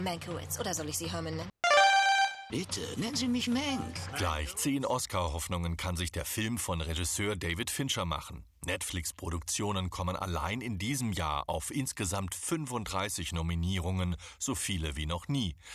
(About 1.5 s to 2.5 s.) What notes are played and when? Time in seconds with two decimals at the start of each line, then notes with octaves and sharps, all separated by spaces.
1.64 F5
1.71 D5
1.77 G5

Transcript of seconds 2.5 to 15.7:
Bitte, nennen Sie mich Mank. Gleich zehn Oscar-Hoffnungen kann sich der Film von Regisseur David Fincher machen. Netflix-Produktionen kommen allein in diesem Jahr auf insgesamt 35 Nominierungen, so viele wie noch nie.